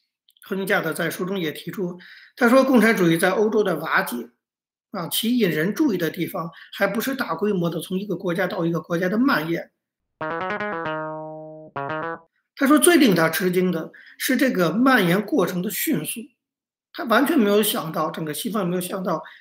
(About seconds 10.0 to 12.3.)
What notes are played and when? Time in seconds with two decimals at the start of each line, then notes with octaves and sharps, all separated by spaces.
10.21 D#3
10.30 E3
10.41 F#3
10.50 G#3
10.60 G#3
10.72 E3
10.85 D#3
11.76 C#3
11.89 D#3
12.02 E3